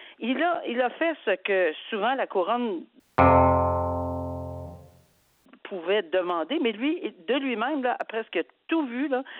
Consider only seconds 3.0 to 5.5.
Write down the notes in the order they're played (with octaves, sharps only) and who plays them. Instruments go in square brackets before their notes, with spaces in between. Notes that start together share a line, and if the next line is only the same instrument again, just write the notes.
[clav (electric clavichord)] F2 C3